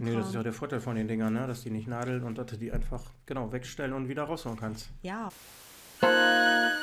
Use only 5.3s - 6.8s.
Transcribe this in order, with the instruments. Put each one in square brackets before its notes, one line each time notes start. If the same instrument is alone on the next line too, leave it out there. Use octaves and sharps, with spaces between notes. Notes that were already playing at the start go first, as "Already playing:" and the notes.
[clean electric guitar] A#3 F4 A4 [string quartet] D#4 F#6 [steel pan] C5 [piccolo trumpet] G#6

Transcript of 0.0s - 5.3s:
Nee, das Kram. ist ja der Vorteil von den Dingern, ne? dass die nicht nadeln und dass du die einfach genau wegstellen und wieder rausholen kannst. Ja,